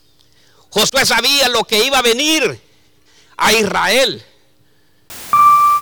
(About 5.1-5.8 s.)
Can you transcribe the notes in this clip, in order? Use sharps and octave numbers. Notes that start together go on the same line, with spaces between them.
D6